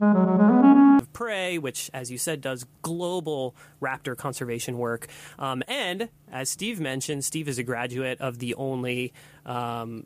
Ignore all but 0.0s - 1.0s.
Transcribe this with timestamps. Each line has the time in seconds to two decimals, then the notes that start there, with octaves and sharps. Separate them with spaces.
0.01 G#3
0.14 F#3
0.26 F#3
0.38 G#3
0.50 B3
0.62 C#4
0.75 C#4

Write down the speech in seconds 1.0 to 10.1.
of Prey, which, as you said, does global raptor conservation work. Um, and as Steve mentioned, Steve is a graduate of the only um,